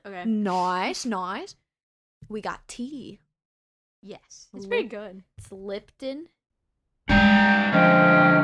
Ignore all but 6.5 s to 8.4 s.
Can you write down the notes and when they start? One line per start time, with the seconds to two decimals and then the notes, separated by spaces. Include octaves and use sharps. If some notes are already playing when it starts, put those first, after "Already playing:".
7.09 G3 G#3 C#4 D5 G5 A#5
7.72 D3 F3 C#4 C5 D#5 G5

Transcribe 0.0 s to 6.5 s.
Okay. Nice, nice. We got tea. Yes. It's pretty good. It's Lipton,